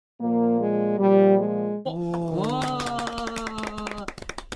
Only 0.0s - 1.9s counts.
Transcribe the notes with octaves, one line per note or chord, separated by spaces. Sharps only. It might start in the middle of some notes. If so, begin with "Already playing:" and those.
A#2 F3 A#3
G#3
A#2 F3 G3
G#3